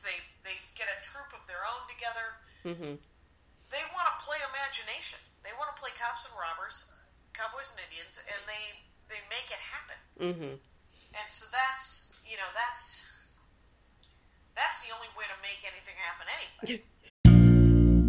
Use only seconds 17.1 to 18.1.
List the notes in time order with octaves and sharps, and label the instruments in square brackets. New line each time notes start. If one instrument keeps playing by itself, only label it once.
[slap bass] A#1 F3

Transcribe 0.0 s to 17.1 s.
They they get a troupe of their own together. hmm They want to play imagination. They want to play cops and robbers, cowboys and Indians, and they they make it happen. hmm And so that's you know that's that's the only way to make anything happen anyway.